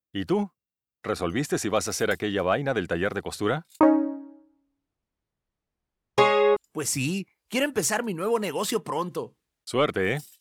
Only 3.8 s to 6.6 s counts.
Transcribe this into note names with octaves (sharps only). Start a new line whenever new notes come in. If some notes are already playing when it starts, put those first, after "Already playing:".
C#4 D#4
G#3 G#4 C#5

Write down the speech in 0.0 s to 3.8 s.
¿Y tú? ¿Resolviste si vas a hacer aquella vaina del taller de costura?